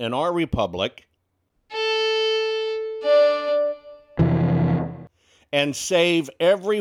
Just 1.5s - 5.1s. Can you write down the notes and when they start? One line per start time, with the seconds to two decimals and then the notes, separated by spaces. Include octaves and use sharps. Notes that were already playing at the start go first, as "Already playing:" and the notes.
1.73 A4
3.03 D4 D5
4.19 F2 C3 E3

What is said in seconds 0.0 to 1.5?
and our republic